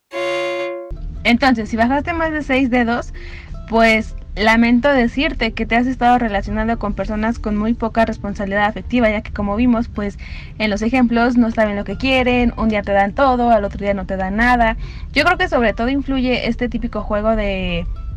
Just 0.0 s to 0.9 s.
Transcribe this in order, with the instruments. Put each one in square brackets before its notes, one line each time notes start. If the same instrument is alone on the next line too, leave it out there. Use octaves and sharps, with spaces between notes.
[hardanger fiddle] F4 C#5